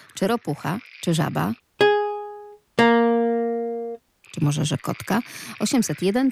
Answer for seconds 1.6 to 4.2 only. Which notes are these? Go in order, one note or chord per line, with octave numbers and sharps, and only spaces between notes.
G#4
A#3